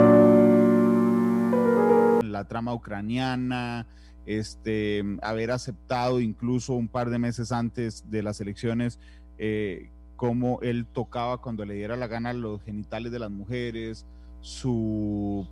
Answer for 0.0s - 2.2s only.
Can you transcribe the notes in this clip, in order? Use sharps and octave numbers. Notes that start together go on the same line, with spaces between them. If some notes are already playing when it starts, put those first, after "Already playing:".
Already playing: A#2 F#3 D4 D5
B4
A#4
G#4
A#4